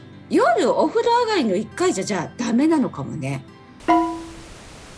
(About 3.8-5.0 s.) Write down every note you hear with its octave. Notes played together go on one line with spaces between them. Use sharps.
E4 F5 B5